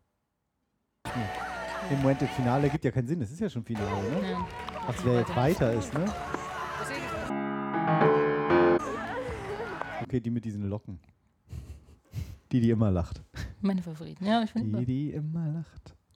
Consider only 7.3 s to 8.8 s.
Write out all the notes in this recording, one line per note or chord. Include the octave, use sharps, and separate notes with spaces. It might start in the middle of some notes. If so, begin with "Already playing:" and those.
Already playing: C#2 C#3
E3
D#3
D2 D3
F2 F3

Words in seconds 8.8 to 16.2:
Okay, die mit diesen Locken. Die, die immer lacht. Meine Favoriten. Ja, ich finde. Die, die immer lacht.